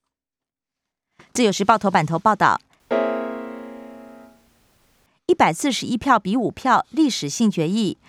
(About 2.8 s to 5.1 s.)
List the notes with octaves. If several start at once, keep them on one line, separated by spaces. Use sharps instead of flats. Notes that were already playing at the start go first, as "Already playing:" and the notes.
A#3 C4 E4 G#4 C#5 E5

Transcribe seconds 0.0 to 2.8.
自由时报头版头报道：